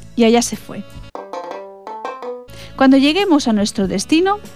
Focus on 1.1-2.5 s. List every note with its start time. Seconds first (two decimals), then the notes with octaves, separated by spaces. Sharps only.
1.15 G3
1.33 F3
1.44 F3
1.51 G3
1.87 A3
2.05 C4
2.22 B3